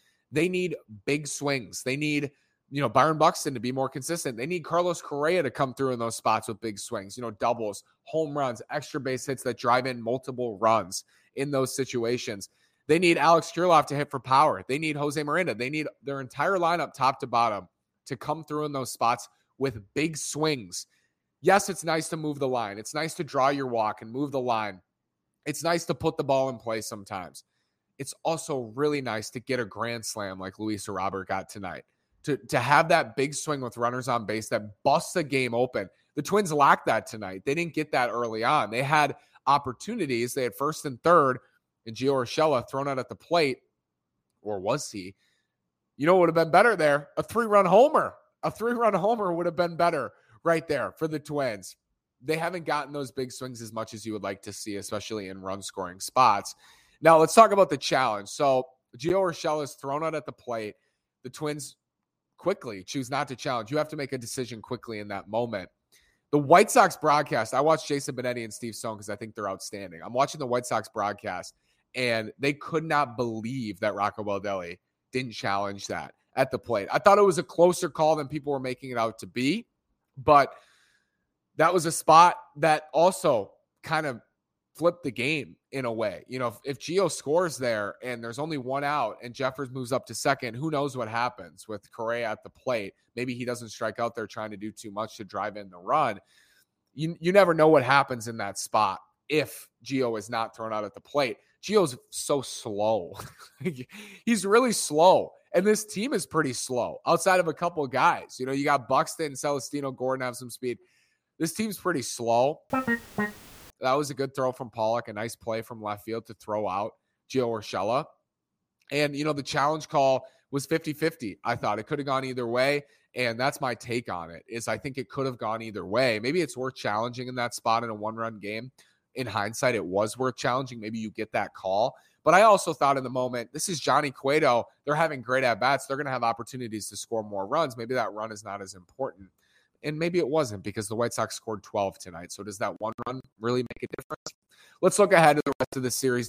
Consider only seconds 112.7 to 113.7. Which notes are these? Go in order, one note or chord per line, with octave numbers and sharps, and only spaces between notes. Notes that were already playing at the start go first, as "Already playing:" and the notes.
C4
A#3
G#3